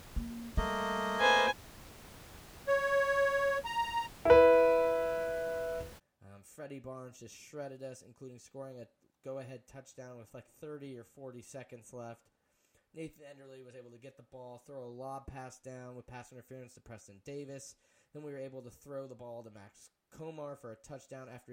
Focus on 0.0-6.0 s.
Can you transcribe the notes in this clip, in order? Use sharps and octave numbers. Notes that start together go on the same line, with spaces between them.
A#3
G3 A3 A#3 D#5
B4 C5 G#5
C#5
A#5
E4 B4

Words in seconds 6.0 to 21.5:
Um, Freddie Barnes just shredded us, including scoring a go-ahead touchdown with like 30 or 40 seconds left. Nathan Enderle was able to get the ball, throw a lob pass down with pass interference to Preston Davis. Then we were able to throw the ball to Max Komar for a touchdown after